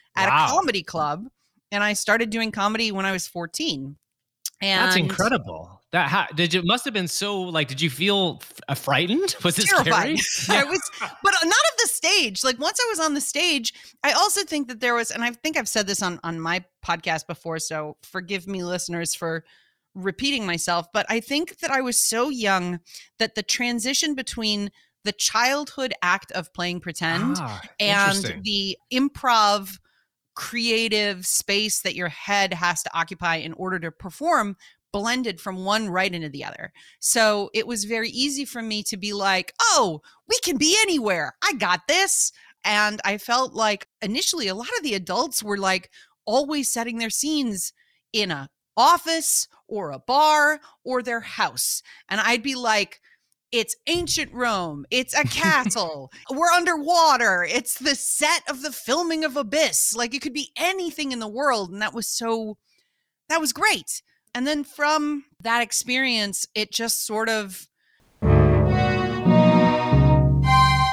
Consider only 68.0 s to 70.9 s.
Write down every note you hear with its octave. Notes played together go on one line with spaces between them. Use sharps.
D2 G#2
A#2 F#4
B2 F3 F#3 A#3 D#4
C#2 C#3 F#3
G5 C6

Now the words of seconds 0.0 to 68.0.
at wow. a comedy club. And I started doing comedy when I was 14. And That's incredible. That how, did you must have been so like did you feel f- frightened? Was it terrified? scary? I was but not of the stage. Like once I was on the stage, I also think that there was and I think I've said this on on my podcast before, so forgive me listeners for repeating myself, but I think that I was so young that the transition between the childhood act of playing pretend ah, and the improv creative space that your head has to occupy in order to perform blended from one right into the other. So it was very easy for me to be like, oh, we can be anywhere. I got this. And I felt like initially a lot of the adults were like always setting their scenes in a office or a bar or their house. And I'd be like, it's ancient Rome. It's a castle. We're underwater. It's the set of the filming of Abyss. Like it could be anything in the world. And that was so, that was great. And then from that experience, it just sort of